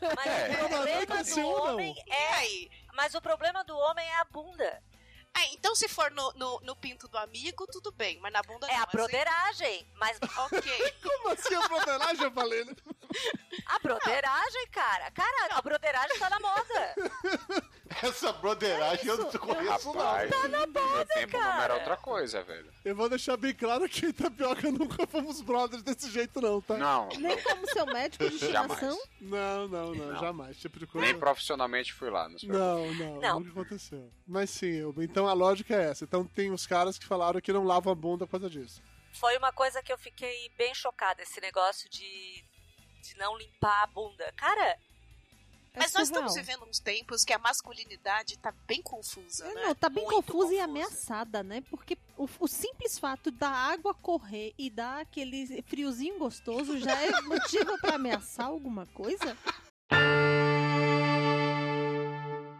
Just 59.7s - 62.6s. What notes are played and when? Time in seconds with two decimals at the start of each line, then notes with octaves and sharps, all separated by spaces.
59.92 D3 D4 A4 F6 A6 F7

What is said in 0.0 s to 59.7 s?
mas É. o não é problema seu do homem é. Mas o problema do homem é a bunda. Ah, então se for no, no, no pinto do amigo, tudo bem, mas na bunda É não. a broderagem, mas. Ok. Como assim a broderagem, eu falei? né? A broderagem, cara. Cara, a broderagem tá na moda. Essa broderagem eu não conheço, não. Rapaz, Tá na moda, tempo não era cara. outra coisa, velho. Eu vou deixar bem claro que em Tapioca nunca fomos brothers desse jeito, não, tá? Não, Nem como seu médico de estimação. Não, não, não, Não. jamais. Tipo de coisa. nem profissionalmente fui lá. Não, Não, não, Não. nunca aconteceu. Mas sim, eu- então a lógica é essa. Então tem os caras que falaram que não lavam a bunda por causa disso. Foi uma coisa que eu fiquei bem chocada, esse negócio de, de não limpar a bunda. Cara, Mas nós estamos vivendo uns tempos que a masculinidade tá bem confusa, né? Não, tá bem Muito confusa e ameaçada, né? Porque o, o simples fato da água correr e dar aquele friozinho gostoso já é motivo pra ameaçar alguma coisa?